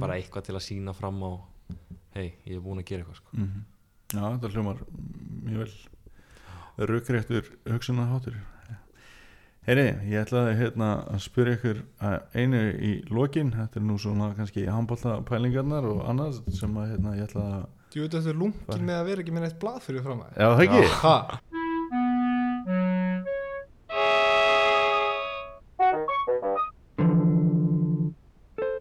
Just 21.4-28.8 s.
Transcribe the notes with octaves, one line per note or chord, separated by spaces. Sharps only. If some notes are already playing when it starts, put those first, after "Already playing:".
E4
B3
F#3
C#5
G#4 C#5 E5 D#6
F#4
D#3
C#6
B2
G2
D#6
D3 E3 F3
A4 C5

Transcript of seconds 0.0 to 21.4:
bara eitthvað til að sína fram á hei, ég er búin að gera eitthvað sko. mm já, þetta hljómar mjög vel rökréttur hugsunarháttur Heyri, ég ætlaði hérna að spyrja ykkur að einu í lokin, þetta er nú svona kannski handbólta pælingarnar og annað sem að hérna, ég ætlaði að Þú veit þetta er lungin með að vera ekki með neitt blað fyrir fram að Já, það ekki, Ha,